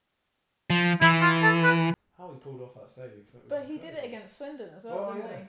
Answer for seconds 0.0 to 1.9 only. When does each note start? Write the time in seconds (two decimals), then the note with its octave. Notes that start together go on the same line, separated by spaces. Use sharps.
0.70 F3
1.01 E3 E4
1.22 F4
1.43 A4
1.64 B4